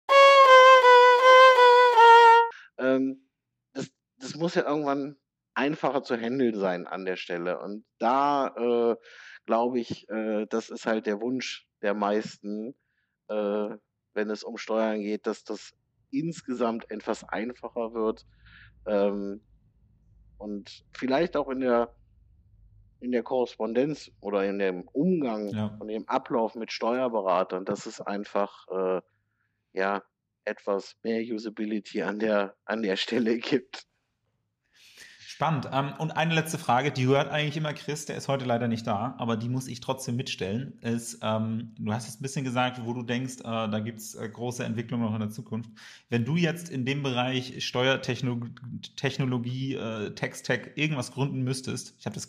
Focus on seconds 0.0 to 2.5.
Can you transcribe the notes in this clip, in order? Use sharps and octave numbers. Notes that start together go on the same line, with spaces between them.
C#5
C5
B4
C5
B4
A#4